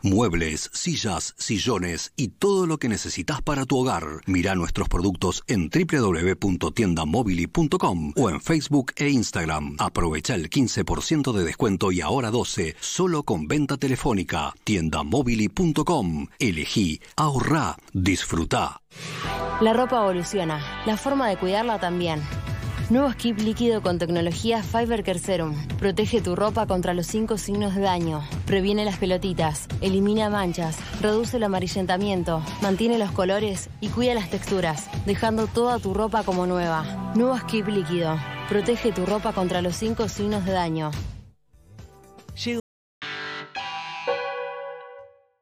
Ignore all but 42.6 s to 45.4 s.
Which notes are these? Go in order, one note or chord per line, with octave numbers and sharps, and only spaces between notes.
D3 G3
G5 G#5 B5
B4 C#5 G5